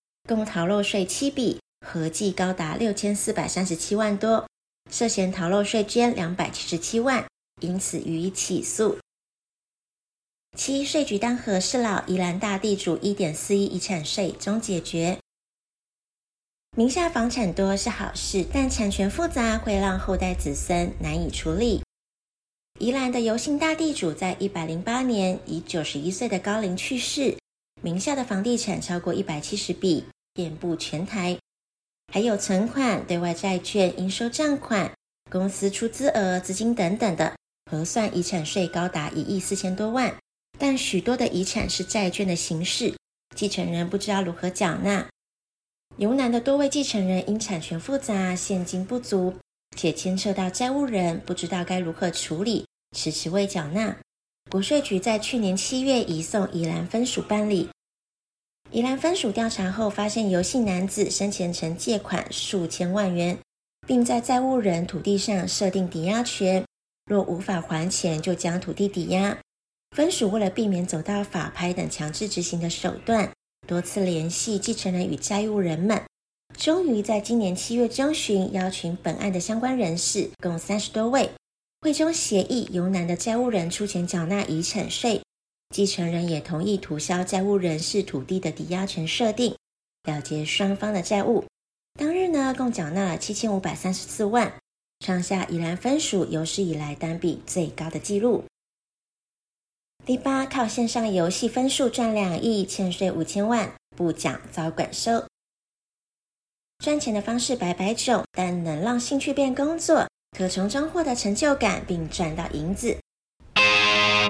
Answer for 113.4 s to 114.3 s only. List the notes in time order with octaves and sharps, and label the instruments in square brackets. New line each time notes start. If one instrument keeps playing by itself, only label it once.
[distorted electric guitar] G#3 C5